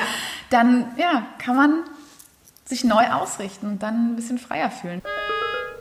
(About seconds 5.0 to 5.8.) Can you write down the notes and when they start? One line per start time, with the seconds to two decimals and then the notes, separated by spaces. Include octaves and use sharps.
5.05 G#4 D5
5.17 D#5
5.29 A4
5.42 A#4
5.54 B4